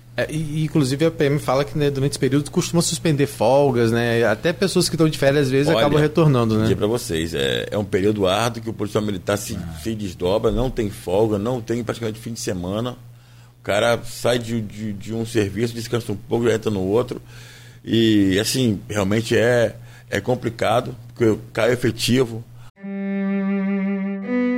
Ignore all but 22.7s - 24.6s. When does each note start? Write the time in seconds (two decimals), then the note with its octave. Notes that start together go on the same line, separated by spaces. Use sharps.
22.81 G3
24.25 B3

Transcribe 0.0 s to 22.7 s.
É, e, inclusive a PM fala que né, durante esse período costuma suspender folgas, né? Até pessoas que estão de férias às vezes Olha, acabam retornando, né? para vocês, é, é um período árduo que o policial militar se, ah. se desdobra, não tem folga, não tem praticamente fim de semana. O cara sai de, de, de um serviço, descansa um pouco, entra no outro. E assim, realmente é, é complicado, porque cai efetivo,